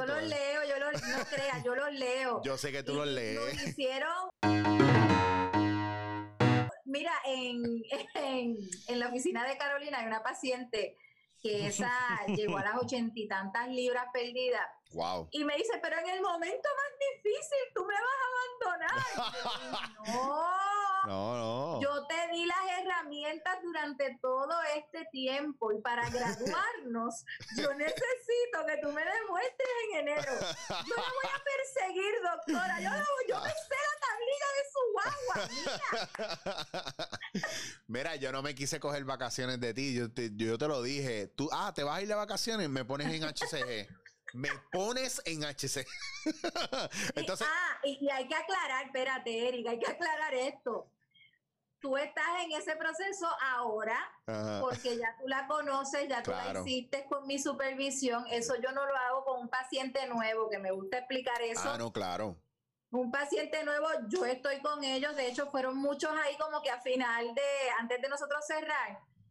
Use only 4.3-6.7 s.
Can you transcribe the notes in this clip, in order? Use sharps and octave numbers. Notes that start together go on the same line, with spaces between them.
G#2
G#2
C#3
B2
A2
G#2
F#2
G#2
G#2 B2